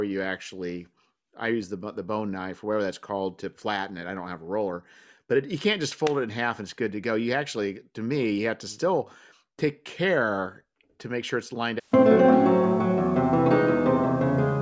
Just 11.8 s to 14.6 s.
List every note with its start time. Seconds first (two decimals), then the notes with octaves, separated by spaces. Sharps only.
11.93 A2 C4
12.06 A3
12.11 F#3
12.19 C4
12.28 A2 C#4
12.46 F#3
12.64 A2
12.80 F#3
12.98 E2
13.16 C3
13.33 E3
13.46 C#4
13.51 G#3 D#4
13.68 E2
13.86 C3
14.04 E2
14.21 C#3
14.38 G#3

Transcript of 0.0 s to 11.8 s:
you actually. I use the the bone knife, whatever that's called, to flatten it. I don't have a roller, but it, you can't just fold it in half and it's good to go. You actually, to me, you have to still take care to make sure it's lined